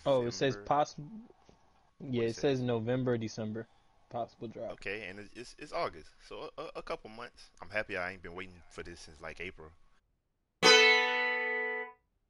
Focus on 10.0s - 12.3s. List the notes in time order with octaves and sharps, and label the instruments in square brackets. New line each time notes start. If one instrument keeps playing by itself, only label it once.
[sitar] B3 A4 B4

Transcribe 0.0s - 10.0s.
Oh, it says possible. Yeah, it it say? says November, December, possible drop. Okay, and it's it's, it's August, so a, a couple months. I'm happy I ain't been waiting for this since like April.